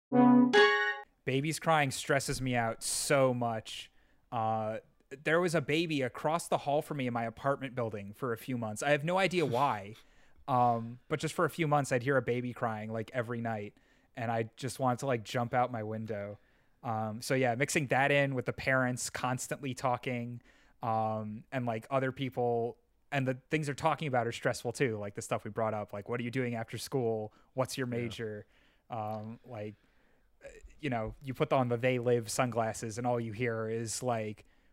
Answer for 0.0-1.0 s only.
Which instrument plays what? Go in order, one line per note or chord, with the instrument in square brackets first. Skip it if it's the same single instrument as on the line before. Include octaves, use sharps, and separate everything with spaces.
[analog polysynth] C#3 B3
[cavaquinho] G#4 C#5 C#6 [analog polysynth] F#6 A#6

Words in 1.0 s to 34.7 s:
babies crying stresses me out so much. Uh, there was a baby across the hall from me in my apartment building for a few months. I have no idea why, um, but just for a few months, I'd hear a baby crying like every night, and I just wanted to like jump out my window. Um, so yeah, mixing that in with the parents constantly talking, um, and like other people, and the things they're talking about are stressful too. Like the stuff we brought up, like what are you doing after school? What's your major? Um, like you know, you put on the they live sunglasses and all you hear is like,